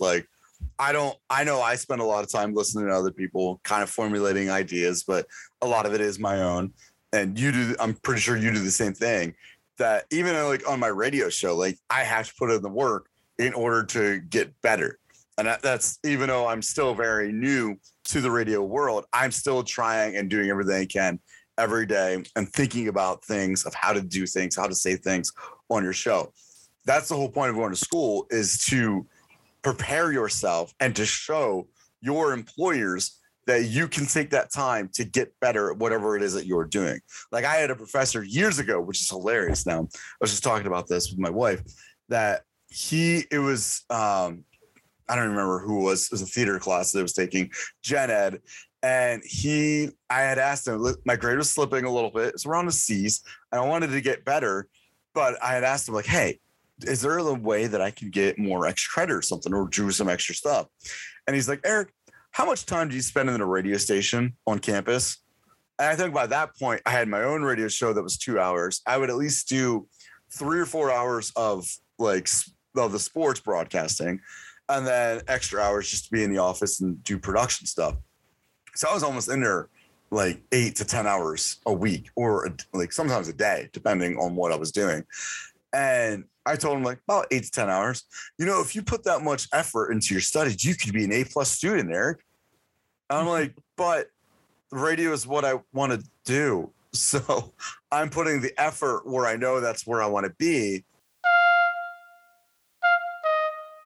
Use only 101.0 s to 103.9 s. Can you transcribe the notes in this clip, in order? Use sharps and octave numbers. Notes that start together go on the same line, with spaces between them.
F5
F5
D#5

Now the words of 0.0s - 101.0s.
Like I don't. I know I spend a lot of time listening to other people, kind of formulating ideas, but a lot of it is my own. And you do. I'm pretty sure you do the same thing. That even uh, like on my radio show, like I have to put in the work in order to get better. And that's even though I'm still very new to the radio world, I'm still trying and doing everything I can every day and thinking about things of how to do things, how to say things on your show. That's the whole point of going to school is to prepare yourself and to show your employers that you can take that time to get better at whatever it is that you're doing. Like I had a professor years ago, which is hilarious now. I was just talking about this with my wife that he it was um I don't remember who it was. It was a theater class that I was taking, gen ed. And he, I had asked him, my grade was slipping a little bit. It's around the C's, and I wanted to get better. But I had asked him, like, hey, is there a way that I can get more extra credit or something or do some extra stuff? And he's like, Eric, how much time do you spend in a radio station on campus? And I think by that point, I had my own radio show that was two hours. I would at least do three or four hours of like of the sports broadcasting and then extra hours just to be in the office and do production stuff. So I was almost in there like eight to 10 hours a week or like sometimes a day, depending on what I was doing. And I told him like about eight to 10 hours. You know, if you put that much effort into your studies, you could be an A plus student, Eric. I'm like, but radio is what I want to do. So I'm putting the effort where I know that's where I want to be